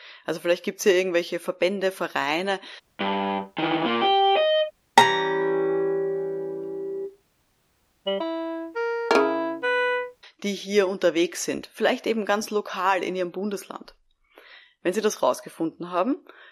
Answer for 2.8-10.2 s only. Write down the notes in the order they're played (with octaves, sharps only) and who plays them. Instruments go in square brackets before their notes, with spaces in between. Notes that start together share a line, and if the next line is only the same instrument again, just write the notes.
[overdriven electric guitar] G2
D#3 E3
A#2 A#3
G4
D#5
[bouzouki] E3 G3 C#4 [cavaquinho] A#5
[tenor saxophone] G3
E4
A#4
[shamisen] C#3 A#4 [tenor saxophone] E4
[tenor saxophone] B4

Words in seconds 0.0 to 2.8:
Also vielleicht gibt es ja irgendwelche Verbände, Vereine,